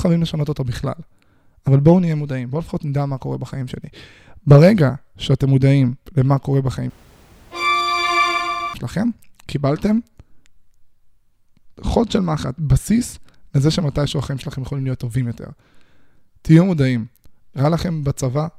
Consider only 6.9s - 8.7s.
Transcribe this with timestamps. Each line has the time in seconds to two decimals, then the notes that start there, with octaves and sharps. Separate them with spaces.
7.53 F4 D6